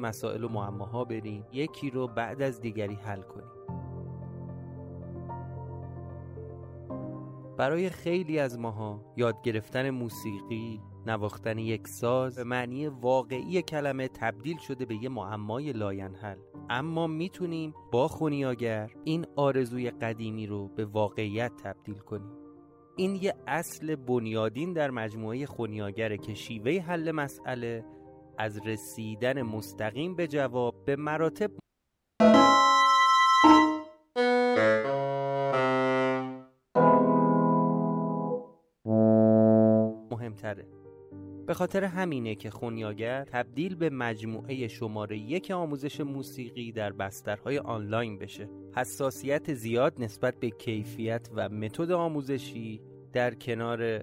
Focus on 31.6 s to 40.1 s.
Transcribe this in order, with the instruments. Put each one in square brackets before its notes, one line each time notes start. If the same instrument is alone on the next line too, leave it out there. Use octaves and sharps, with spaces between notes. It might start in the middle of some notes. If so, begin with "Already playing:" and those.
[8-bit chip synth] A3 [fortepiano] B4 D#5 E5
[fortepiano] C#4 [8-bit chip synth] C6 E6 B6
[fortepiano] D#4 A#5
[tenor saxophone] B3
A2
C#3
C3
[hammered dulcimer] C3 E3 G#3 B3
[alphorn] A2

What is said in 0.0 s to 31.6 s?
مسائل و معماها بریم یکی رو بعد از دیگری حل کنیم. برای خیلی از ماها یاد گرفتن موسیقی نواختن یک ساز به معنی واقعی کلمه تبدیل شده به یه معمای لاینحل. اما می‌تونیم با خونیاگر این آرزوی قدیمی رو به واقعیت تبدیل کنیم. این یه اصل بنیادین در مجموعه خونیاگره که شیوه حل مسئله از رسیدن مستقیم به جواب به مراتب